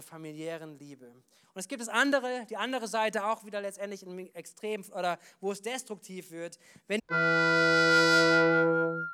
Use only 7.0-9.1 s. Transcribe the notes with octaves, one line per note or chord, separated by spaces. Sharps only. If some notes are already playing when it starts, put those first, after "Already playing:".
E3 B4 F6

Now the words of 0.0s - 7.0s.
familiären Liebe. Und es gibt das andere, die andere Seite auch wieder letztendlich im Extrem oder wo es destruktiv wird, wenn